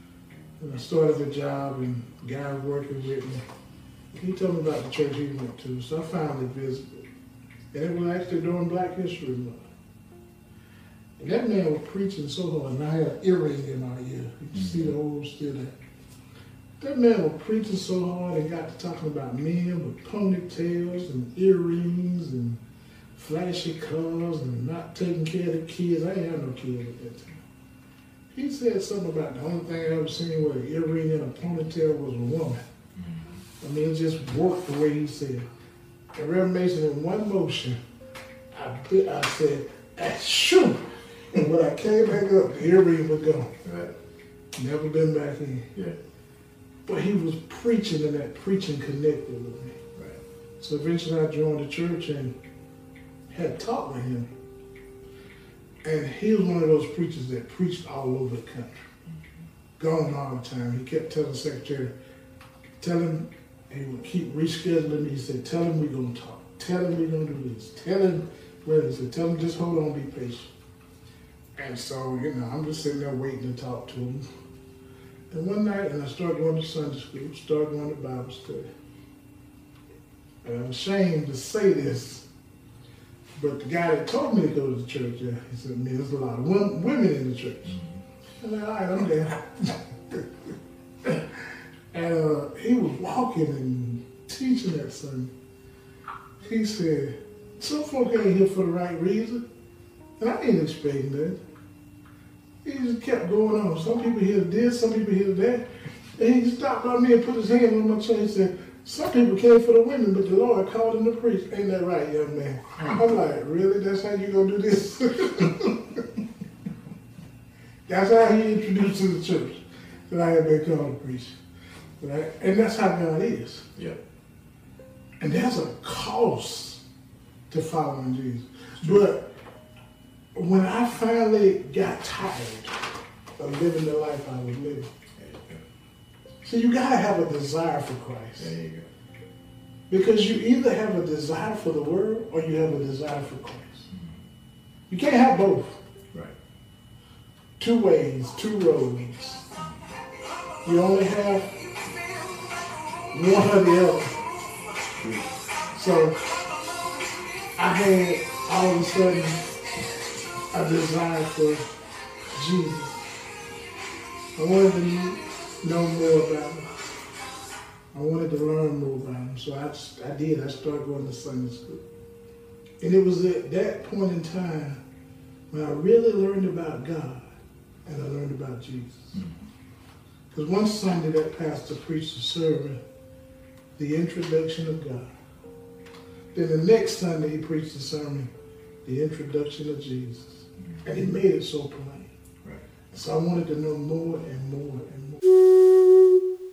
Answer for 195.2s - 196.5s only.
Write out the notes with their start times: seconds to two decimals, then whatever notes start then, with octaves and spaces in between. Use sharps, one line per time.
195.23 F#4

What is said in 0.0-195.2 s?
when I started the job and the guy working with me, he told me about the church he went to. So I finally visited. And it was actually during Black History Month. And that man was preaching so hard, and I had an earring in my ear. You can see the mm-hmm. hole still there. That man was preaching so hard and got to talking about men with ponytails and earrings and flashy cars and not taking care of the kids. I ain't have no kids at that time. He said something about the only thing I ever seen with an earring and a ponytail was a woman. Mm-hmm. I mean, it just worked the way he said. And Reverend Mason, in one motion, I, I said, "Achoo!" And when I came back up, the earring was gone. Right. Never been back in. Yeah. But he was preaching, and that preaching connected with me. Right. So eventually I joined the church and had talked with him. And he was one of those preachers that preached all over the country. Gone all the time. He kept telling the secretary, tell him, he would keep rescheduling me. He said, tell him we're going to talk. Tell him we're going to do this. Tell him, well, he said, tell him just hold on, be patient. And so, you know, I'm just sitting there waiting to talk to him. And one night, and I started going to Sunday school, started going to Bible study. And I'm ashamed to say this, but the guy that told me to go to the church, yeah, he said, man, there's a lot of women in the church. And I'm like, all right, I'm there. and uh, he was walking and teaching that Sunday. He said, some folk ain't here for the right reason. And I ain't expecting that. He just kept going on. Some people hear this, some people hear that. And he stopped by me and put his hand on my chest and said, some people came for the women, but the Lord called them to preach. Ain't that right, young man? Hmm. I'm like, really? That's how you gonna do this? that's how he introduced to the church that I had been called to preach. Right? And that's how God is. Yeah. And there's a cost to following Jesus. But when I finally got tired of living the life I was living, There you you gotta have a desire for Christ. There you go. Because you either have a desire for the world or you have a desire for Christ. You can't have both. Right. Two ways, two roads. You only have one or the other. So I had all of a sudden a desire for Jesus. I wanted to know more about him. I wanted to learn more about him. So I, just- I did. I started going to Sunday school. And it was at that point in time when I really learned about God and I learned about Jesus. Mm-hmm. Because one Sunday that pastor preached a sermon, the introduction of God. Then the next Sunday he preached a sermon, the introduction of Jesus. And he made it so plain. Right. So I wanted to know more and more and more.